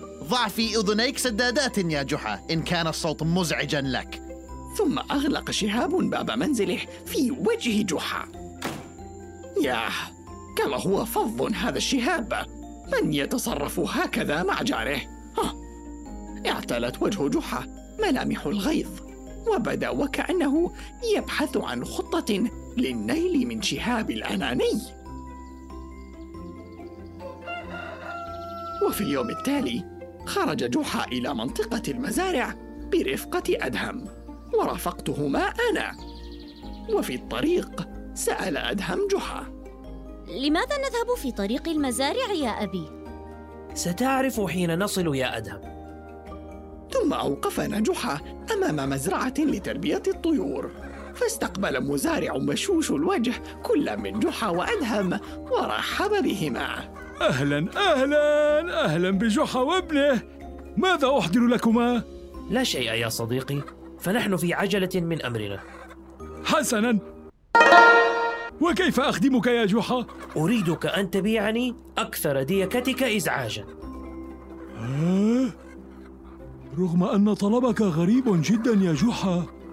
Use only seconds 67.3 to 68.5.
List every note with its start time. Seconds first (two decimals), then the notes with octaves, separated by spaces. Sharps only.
67.55 A#4
67.60 D#5
67.66 C#5
67.72 F4
67.77 A#4